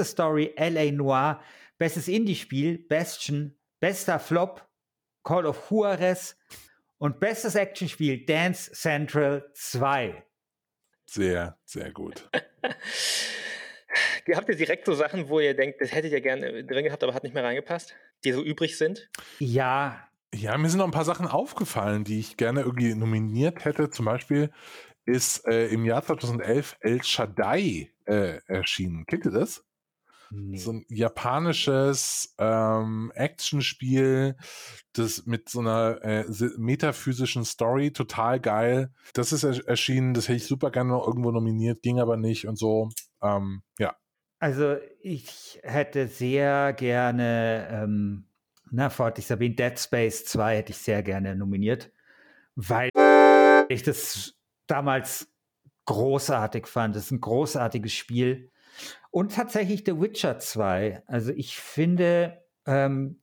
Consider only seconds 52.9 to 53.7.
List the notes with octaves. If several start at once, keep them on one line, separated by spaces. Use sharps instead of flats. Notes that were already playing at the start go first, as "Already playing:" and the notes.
D4 G4 A4 C5 G5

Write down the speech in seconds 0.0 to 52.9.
Story, LA Noir, bestes Indie-Spiel, Bastion, bester Flop, Call of Juarez, und bestes Actionspiel Dance Central 2. Sehr, sehr gut. Habt ihr direkt so Sachen, wo ihr denkt, das hättet ihr gerne drin gehabt, aber hat nicht mehr reingepasst, die so übrig sind? Ja. Ja, mir sind noch ein paar Sachen aufgefallen, die ich gerne irgendwie nominiert hätte. Zum Beispiel ist äh, im Jahr 2011 El Shaddai äh, erschienen. Kennt ihr das? Nee. So ein japanisches ähm, Actionspiel, das mit so einer äh, metaphysischen Story, total geil. Das ist erschienen, das hätte ich super gerne noch irgendwo nominiert, ging aber nicht und so. Ähm, ja. Also ich hätte sehr gerne, ähm, na, vorher ich erwähnt, Dead Space 2 hätte ich sehr gerne nominiert, weil